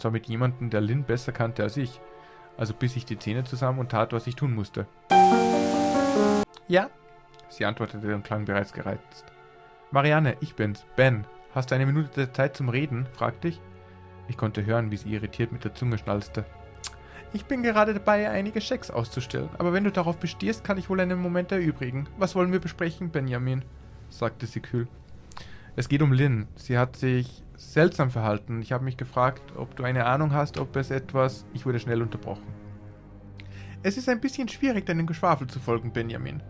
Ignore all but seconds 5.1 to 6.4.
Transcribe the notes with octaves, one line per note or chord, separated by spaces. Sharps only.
F#3 G5
A#3
D4
D4
C#4
G#3